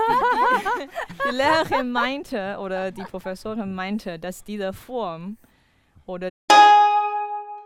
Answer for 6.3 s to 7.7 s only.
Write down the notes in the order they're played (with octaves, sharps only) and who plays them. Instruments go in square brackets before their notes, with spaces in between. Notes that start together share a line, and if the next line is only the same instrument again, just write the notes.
[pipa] G#4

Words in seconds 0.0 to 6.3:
die, die, Lehrerin meinte oder die Professorin meinte, dass diese Form oder